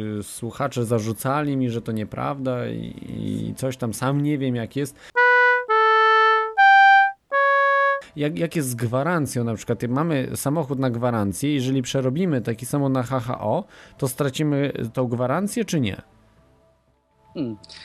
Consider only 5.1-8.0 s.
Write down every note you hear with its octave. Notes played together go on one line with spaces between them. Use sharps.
B4
A4
G5
C#5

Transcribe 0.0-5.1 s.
y, słuchacze zarzucali mi, że to nieprawda i coś tam sam nie wiem jak jest.